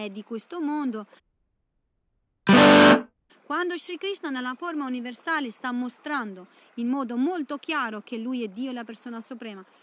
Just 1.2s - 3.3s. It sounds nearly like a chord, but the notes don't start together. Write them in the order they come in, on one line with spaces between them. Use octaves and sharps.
G3 B3 D4 A3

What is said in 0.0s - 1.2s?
è di questo mondo.